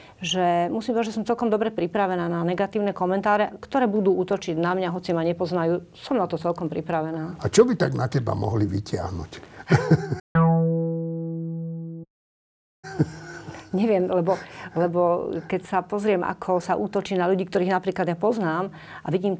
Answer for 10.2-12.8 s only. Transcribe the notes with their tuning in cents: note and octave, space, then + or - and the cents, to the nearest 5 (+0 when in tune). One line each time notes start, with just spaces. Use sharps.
E3 +0